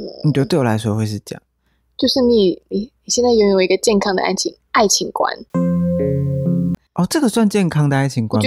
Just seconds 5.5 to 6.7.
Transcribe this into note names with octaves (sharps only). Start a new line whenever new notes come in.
F2 C5
C#3
F2